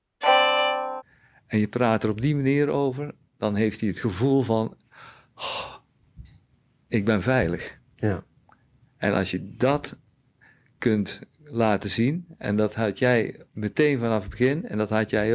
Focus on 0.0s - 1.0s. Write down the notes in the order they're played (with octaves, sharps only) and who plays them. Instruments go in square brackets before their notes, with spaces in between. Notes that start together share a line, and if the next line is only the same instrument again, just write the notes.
[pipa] D3 G3 C4 [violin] D5